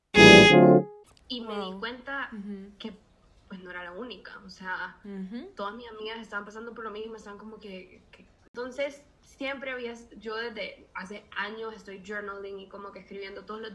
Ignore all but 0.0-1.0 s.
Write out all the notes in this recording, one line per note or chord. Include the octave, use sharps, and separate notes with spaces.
A#1 A2 E3 G3 G#4
D3 F#3 A3 C4 F4